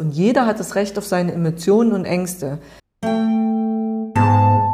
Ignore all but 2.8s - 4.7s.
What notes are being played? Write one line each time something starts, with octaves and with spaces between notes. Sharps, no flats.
A3 G5
G#2 G#3 B3 A5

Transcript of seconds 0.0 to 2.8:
Und jeder hat das Recht auf seine Emotionen und Ängste.